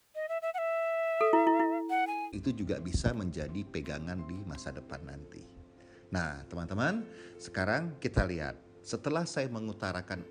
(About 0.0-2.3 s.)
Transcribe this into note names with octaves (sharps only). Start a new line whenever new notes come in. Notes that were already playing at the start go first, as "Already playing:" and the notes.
D#5
E5
E5
F#5
E5
A4
E4
E4
E4
F#5
G#5